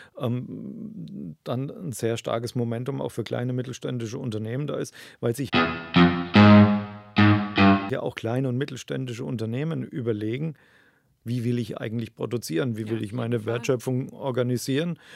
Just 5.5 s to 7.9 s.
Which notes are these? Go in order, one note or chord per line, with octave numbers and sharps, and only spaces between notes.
E2
F2
G#2
G#2
G2